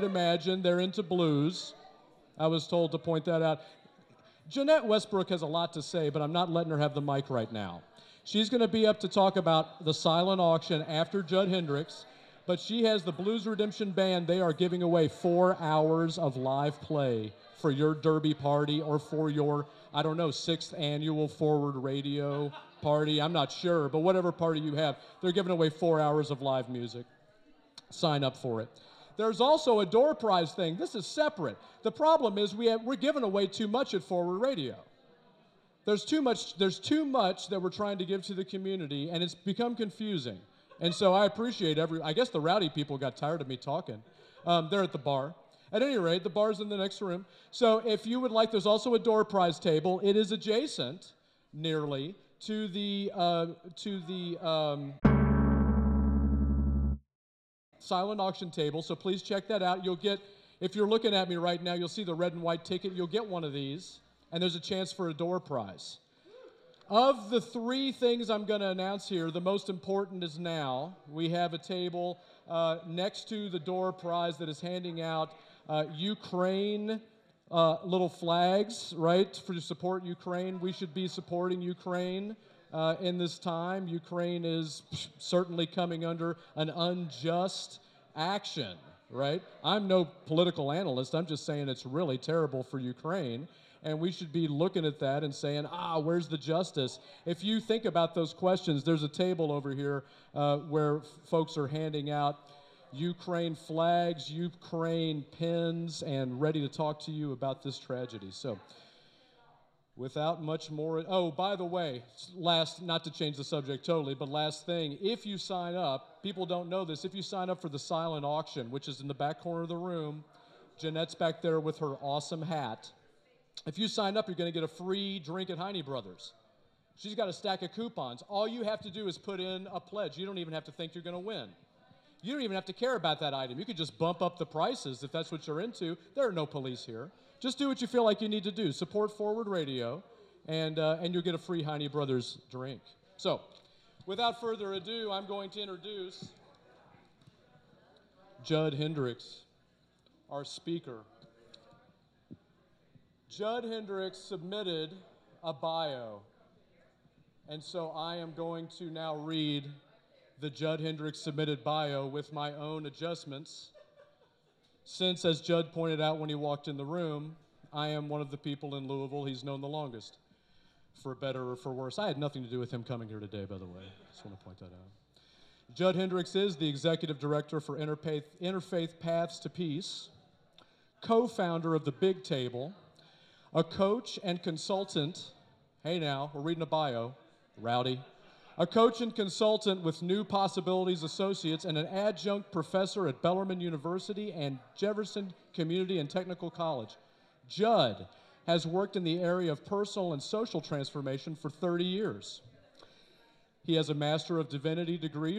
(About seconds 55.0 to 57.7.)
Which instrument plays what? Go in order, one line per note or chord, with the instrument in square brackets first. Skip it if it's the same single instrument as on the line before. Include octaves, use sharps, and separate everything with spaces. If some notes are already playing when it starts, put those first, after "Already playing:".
[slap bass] C#2 C#3 G3 A3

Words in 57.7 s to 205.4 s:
silent auction table. So please check that out. You'll get. If you're looking at me right now, you'll see the red and white ticket. You'll get one of these, and there's a chance for a door prize. Of the three things I'm going to announce here, the most important is now. We have a table uh, next to the door prize that is handing out uh, Ukraine uh, little flags, right, for to support Ukraine. We should be supporting Ukraine. Uh, in this time, Ukraine is certainly coming under an unjust action, right? I'm no political analyst. I'm just saying it's really terrible for Ukraine and we should be looking at that and saying, ah, where's the justice? If you think about those questions, there's a table over here uh, where f- folks are handing out Ukraine flags, Ukraine pins, and ready to talk to you about this tragedy. So, without much more, oh, by the way, last, not to change the subject totally, but last thing, if you sign up, people don't know this, if you sign up for the silent auction, which is in the back corner of the room, Jeanette's back there with her awesome hat. If you sign up, you're going to get a free drink at Heine Brothers. She's got a stack of coupons. All you have to do is put in a pledge. You don't even have to think you're going to win. You don't even have to care about that item. You could just bump up the prices if that's what you're into. There are no police here. Just do what you feel like you need to do. Support Forward Radio, and, uh, and you'll get a free Heine Brothers drink. So, without further ado, I'm going to introduce Judd Hendricks, our speaker. Judd Hendricks submitted a bio, and so I am going to now read the Judd Hendricks submitted bio with my own adjustments. Since, as Judd pointed out when he walked in the room, I am one of the people in Louisville he's known the longest, for better or for worse. I had nothing to do with him coming here today, by the way. Just want to point that out. Judd Hendricks is the executive director for Interfaith, Interfaith Paths to Peace, co founder of The Big Table, a coach and consultant. Hey, now, we're reading a bio, rowdy. A coach and consultant with New Possibilities Associates and an adjunct professor at Bellarmine University and Jefferson Community and Technical College. Judd has worked in the area of personal and social transformation for 30 years. He has a Master of Divinity degree